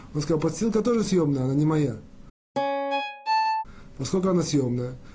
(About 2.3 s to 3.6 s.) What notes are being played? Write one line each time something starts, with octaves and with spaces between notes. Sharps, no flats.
C#4
G#5
A5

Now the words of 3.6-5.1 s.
поскольку она съемная,